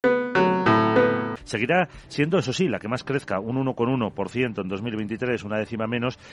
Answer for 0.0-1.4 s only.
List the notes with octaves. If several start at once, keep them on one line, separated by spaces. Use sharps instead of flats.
B3
F#3
A2
B3